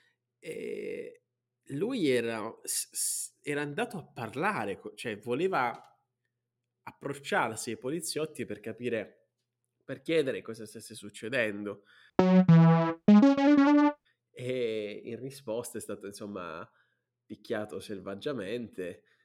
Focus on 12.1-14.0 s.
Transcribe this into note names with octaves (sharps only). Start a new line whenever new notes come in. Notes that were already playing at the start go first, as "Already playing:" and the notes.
F#3
E3
G#3
C#4
C#4
D4
C#4
D4